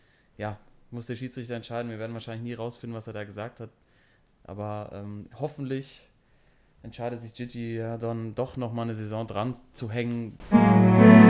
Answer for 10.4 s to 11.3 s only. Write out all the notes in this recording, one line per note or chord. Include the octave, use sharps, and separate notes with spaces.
A2 F#3 G#3 A#3
A3 B3